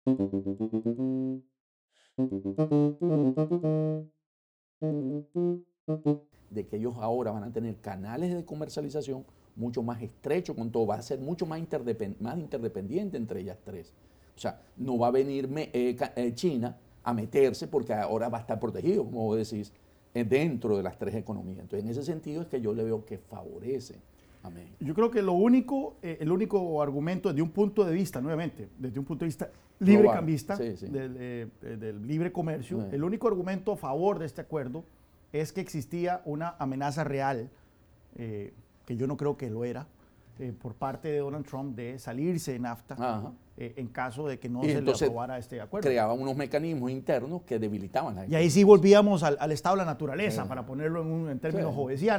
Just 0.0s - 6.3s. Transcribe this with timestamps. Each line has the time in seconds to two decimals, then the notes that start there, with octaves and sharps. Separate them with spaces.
0.07 C3
0.19 G2
0.32 G2
0.46 G2
0.60 A2
0.73 A2
0.86 A#2
0.99 C3
2.18 C3
2.31 G2
2.45 G2
2.58 D#3
2.71 D3
3.02 F3
3.10 D#3
3.16 D3
3.24 C3
3.37 D#3
3.50 F3
3.63 D#3
4.82 D#3
4.92 D3
5.02 C3
5.10 D3
5.36 F3
5.88 D#3
6.06 D3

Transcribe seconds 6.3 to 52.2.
de que ellos ahora van a tener canales de comercialización mucho más estrechos con todo, va a ser mucho más, más interdependiente entre ellas tres. O sea, no va a venir eh, eh, China a meterse porque ahora va a estar protegido, como decís, eh, dentro de las tres economías. Entonces, en ese sentido es que yo le veo que favorece. A México. Yo creo que lo único, el único argumento desde un punto de vista, nuevamente, desde un punto de vista libre cambista, del, libre comercio, el único argumento a favor de este acuerdo es que existía una amenaza real, que yo no creo que lo era, eh, por parte de Donald Trump de salirse de NAFTA eh, en caso de que no se le aprobara este acuerdo. Creaban unos mecanismos internos que debilitaban la Y ahí sí volvíamos al, estado de la naturaleza, para ponerlo en, términos sí.